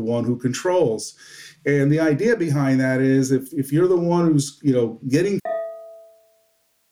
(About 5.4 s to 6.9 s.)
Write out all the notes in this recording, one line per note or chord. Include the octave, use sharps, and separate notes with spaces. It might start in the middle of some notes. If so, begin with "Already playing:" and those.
A4 E5 F5 D#6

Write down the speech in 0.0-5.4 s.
one who controls. And the idea behind that is if, if you're the one who's you know getting